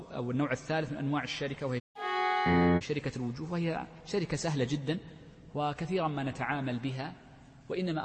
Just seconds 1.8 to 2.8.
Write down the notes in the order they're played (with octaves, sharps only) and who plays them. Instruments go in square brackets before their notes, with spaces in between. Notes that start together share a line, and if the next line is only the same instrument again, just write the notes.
[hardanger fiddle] F#4 G#4
[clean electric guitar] F2